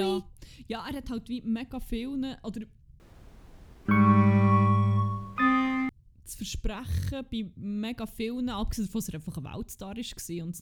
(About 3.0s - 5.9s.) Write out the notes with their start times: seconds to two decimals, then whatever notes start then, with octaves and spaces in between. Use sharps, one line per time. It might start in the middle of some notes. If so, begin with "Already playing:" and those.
3.88 G#2 G3 C#6
5.38 C4 D#6 A6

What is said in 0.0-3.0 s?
Ja. ja, er hat halt wie mega vielen, oder